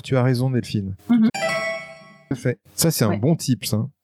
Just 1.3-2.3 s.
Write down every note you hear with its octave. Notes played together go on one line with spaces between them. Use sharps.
G5
E5
C#6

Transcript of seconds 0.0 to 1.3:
Tu as raison, Delphine. Tout mhm.